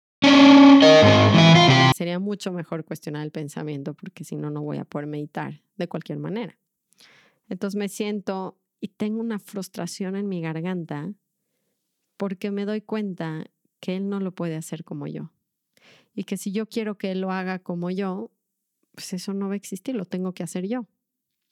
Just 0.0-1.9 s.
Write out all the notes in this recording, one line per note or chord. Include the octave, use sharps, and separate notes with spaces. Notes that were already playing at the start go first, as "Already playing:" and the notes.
C#4 D4
A#4 D#5
G#2 C4
E3 E4
F4
C3 G4